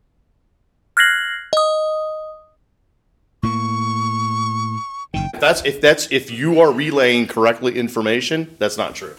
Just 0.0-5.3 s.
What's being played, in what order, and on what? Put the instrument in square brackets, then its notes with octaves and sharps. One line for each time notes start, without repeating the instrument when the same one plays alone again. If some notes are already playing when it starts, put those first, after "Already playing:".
[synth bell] F6 F#6 G#6 A#6 C7 F#7
D#5 D#6
[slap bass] A2 A#3 [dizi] C#6
[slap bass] F#1 C2 D#3 [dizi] G5